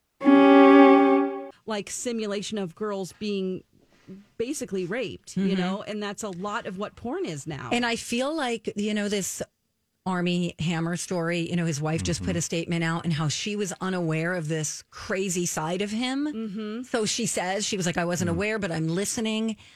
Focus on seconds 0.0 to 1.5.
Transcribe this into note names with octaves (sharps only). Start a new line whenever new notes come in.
C#4 G4